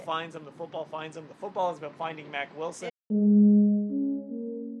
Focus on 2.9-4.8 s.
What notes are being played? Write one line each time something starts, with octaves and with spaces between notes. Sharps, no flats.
G#3
C#4
A#3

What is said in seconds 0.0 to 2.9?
finds him. The football finds him. The football has been finding Mack Wilson.